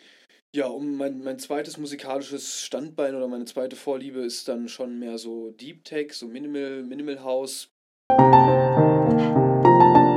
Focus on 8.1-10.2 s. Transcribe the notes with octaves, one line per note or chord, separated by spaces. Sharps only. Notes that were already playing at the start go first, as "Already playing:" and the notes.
Already playing: C4 G5
C3 A#5
A5
C4
D#3
A#3
C3
F3 A#5
A5
D4 A5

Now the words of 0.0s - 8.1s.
Ja, um mein, mein zweites musikalisches Standbein oder meine zweite Vorliebe ist dann schon mehr so Deep Tech, so Minimal, Minimal House.